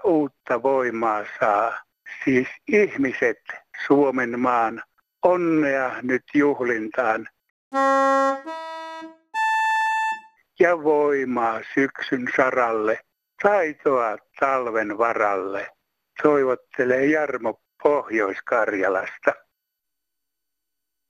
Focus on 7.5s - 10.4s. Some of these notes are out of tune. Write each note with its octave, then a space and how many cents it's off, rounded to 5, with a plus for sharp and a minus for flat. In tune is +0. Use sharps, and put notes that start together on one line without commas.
C#4 -35
E4 -35
A5 +5